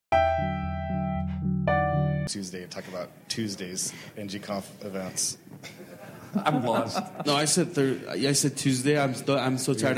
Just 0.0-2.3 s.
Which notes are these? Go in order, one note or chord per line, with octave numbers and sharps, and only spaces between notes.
E2 E5 G5
D3 F#3
E2
D3 F#3
E2
D3 F#3
E2 D5 F#5
D3 F#3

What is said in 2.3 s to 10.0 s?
Tuesday and talk about Tuesday's NGConf events. I'm lost. No, I said thir- I said Tuesday. I'm still, I'm so tired.